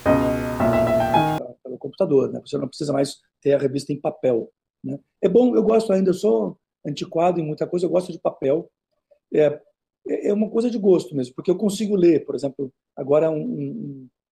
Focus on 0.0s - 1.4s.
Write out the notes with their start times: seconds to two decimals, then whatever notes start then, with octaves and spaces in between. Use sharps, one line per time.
0.06 C#2 B2 D#5
0.60 B1 A#2 E5
0.73 E5
0.87 E5
1.00 G5
1.14 D#3 G#5